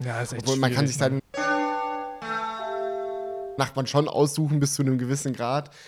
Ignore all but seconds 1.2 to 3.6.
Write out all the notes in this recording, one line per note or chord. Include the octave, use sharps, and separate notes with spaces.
D4 B4 C#5 G5
A3 G#5
G4 E5 F5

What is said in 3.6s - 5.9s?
Nachbarn schon aussuchen bis zu einem gewissen Grad,